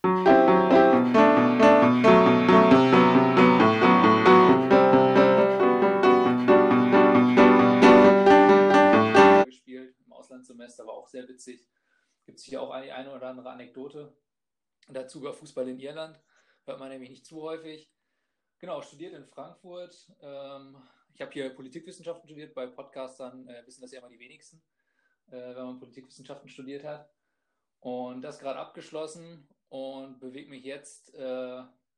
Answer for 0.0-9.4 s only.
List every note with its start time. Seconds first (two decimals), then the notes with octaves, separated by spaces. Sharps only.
0.04 F#3
0.26 C4 E4 G4
0.48 F#3
0.70 C4 E4 G4
0.93 B2
1.14 A3 D4
1.37 B2
1.59 A3 D4
1.82 B2
2.04 F#3 A3
2.26 B2
2.48 F#3 A3
2.71 C3
2.92 F#3 B3
3.15 C3
3.37 F#3 B3
3.60 A2
3.81 F#3 B3 F#4
4.04 A2
4.25 F#3 B3 F#4
4.48 C3
4.71 G3 C4
4.93 C3
5.15 G3 C4
5.38 G3
5.60 B3 F#4
5.82 G3
6.03 B3 F#4
6.26 B2
6.48 G3 D4 F#4
6.71 B2
6.92 G3 D4 F#4
7.15 B2
7.37 G3 B3 D4 F#4
7.59 B2
7.82 G3 B3 D4 F#4
8.04 G3
8.26 D4 G4
8.49 G3
8.70 D4 G4
8.93 A2
9.15 G3 D4 G4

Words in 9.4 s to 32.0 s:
gespielt, im Auslandssemester, war auch sehr witzig. Gibt es hier auch eine, eine oder andere Anekdote dazu über Fußball in Irland, hört man nämlich nicht zu häufig. Genau, studiert in Frankfurt. Ähm, ich habe hier Politikwissenschaften studiert. Bei Podcastern äh, wissen das ja immer die wenigsten, äh, wenn man Politikwissenschaften studiert hat. Und das gerade abgeschlossen und bewege mich jetzt äh,